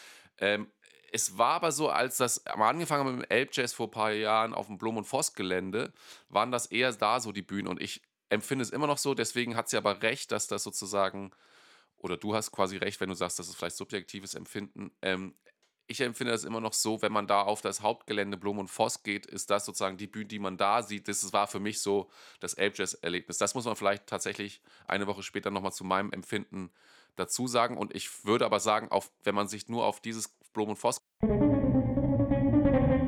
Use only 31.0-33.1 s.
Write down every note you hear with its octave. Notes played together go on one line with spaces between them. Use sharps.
A3
C2 G#3
D4
A#2
C#4
C2 C4
C4
A#2
C4
C2 C#4
D4
C#4
A#2
C#4
C2 C#4
C#4
A#2
D4
F1 C#4
C4
D#2 C#3 C#4
C4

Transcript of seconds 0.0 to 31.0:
Ähm, es war aber so, als das am angefangen mit dem Elbjazz vor ein paar Jahren auf dem Blom- und Voss-Gelände, waren das eher da so die Bühnen. Und ich empfinde es immer noch so, deswegen hat sie aber recht, dass das sozusagen, oder du hast quasi recht, wenn du sagst, das ist vielleicht subjektives Empfinden. Ähm, ich empfinde das immer noch so, wenn man da auf das Hauptgelände Blom und Voss geht, ist das sozusagen die Bühne, die man da sieht. Das war für mich so das Elbjazz-Erlebnis. Das muss man vielleicht tatsächlich eine Woche später nochmal zu meinem Empfinden dazu sagen. Und ich würde aber sagen, auf, wenn man sich nur auf dieses Blom und Voss